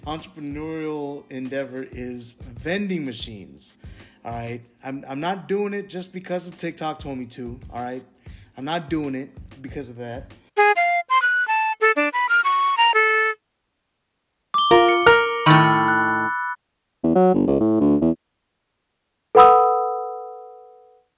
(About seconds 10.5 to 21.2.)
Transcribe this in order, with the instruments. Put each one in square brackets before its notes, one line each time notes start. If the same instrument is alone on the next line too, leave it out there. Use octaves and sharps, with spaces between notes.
[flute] G#4
F5
C6
F#6
A5
A4
D4
B5
F6
C#6
A#5
A4
[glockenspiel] D6 G7
[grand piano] F4 [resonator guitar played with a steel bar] A#4
[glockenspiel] C#7
[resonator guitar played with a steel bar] A#4 [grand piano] F6
[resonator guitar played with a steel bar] A2 D#3 [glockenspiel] B5 E6 A6
[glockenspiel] F#6
[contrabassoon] E2
F#3
G1
C#2
A2
D2
E2
[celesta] A4 B4 F#5 B5 D#6 E6